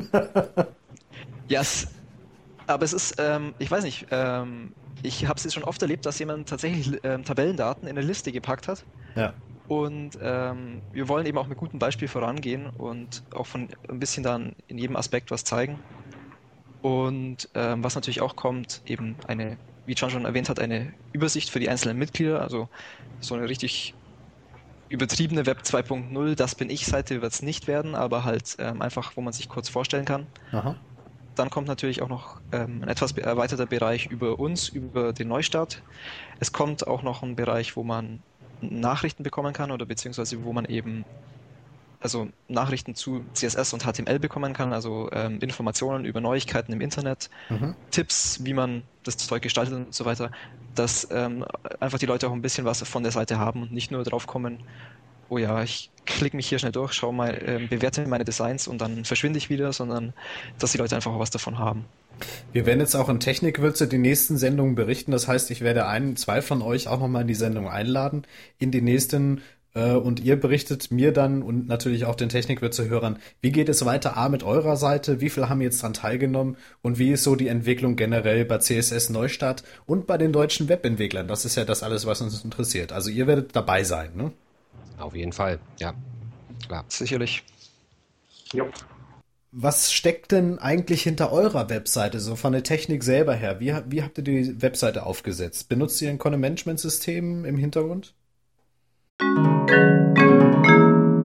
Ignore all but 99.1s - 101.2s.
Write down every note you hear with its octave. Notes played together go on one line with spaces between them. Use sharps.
G#3 C#4 F#4
D#3
C#3
D#3 F#3 C#4 G#4 B4
B2 G#3 C#4 G#4 C#5
B2
C#3
D#3
E3 A#3 E4 G#4